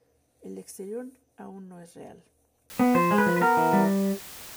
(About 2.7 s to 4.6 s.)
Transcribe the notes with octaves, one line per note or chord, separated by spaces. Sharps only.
B3
F3 C5
G#3
B4
F3
B4
B3 A#4
E3
G3